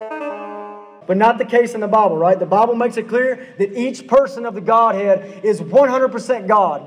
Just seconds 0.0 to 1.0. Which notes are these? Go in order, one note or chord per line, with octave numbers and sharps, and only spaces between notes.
A3
D#4
D4
G#3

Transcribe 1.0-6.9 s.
But not the case in the Bible, right? The Bible makes it clear that each person of the Godhead is 100% God.